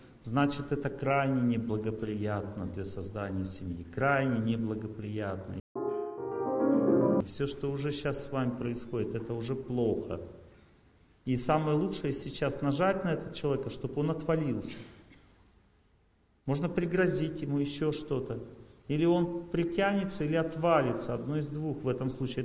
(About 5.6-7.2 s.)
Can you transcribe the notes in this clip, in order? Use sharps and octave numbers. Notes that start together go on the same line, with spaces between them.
F4 G#4
G4 A#4
G4 A#4
C4 D#4
A#3 C#4
G#3 C4
F3 G#3
D#3 G3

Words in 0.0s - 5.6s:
значит это крайне неблагоприятно для создания семьи, крайне неблагоприятно.